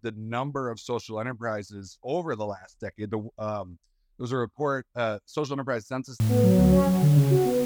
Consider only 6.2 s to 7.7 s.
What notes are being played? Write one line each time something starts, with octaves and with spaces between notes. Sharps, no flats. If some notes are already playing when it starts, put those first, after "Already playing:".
Already playing: A2
B3
F#3
D2
C#4
F#3
D3
C#3
F#4
B3